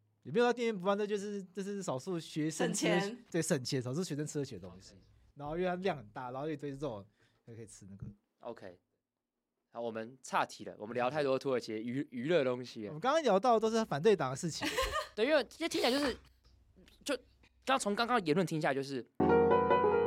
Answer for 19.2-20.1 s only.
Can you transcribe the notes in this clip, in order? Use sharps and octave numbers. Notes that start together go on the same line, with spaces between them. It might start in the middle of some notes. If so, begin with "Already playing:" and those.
Already playing: F2 D#3 G#3 F#4
A#4
B4
B4
G#4
A#4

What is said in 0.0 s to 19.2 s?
也没有到念念不忘，那就是这是少数学生省钱，对，省钱，少数学生吃得起的东西。然后因为它量很大，然后一堆肉，还可以吃那个。OK。好，我们岔题了，我们聊太多土耳其娱娱乐东西。我们刚刚聊到都是反对党的事情。对，因为这些听起来就是就。刚从刚刚言论听下来，就是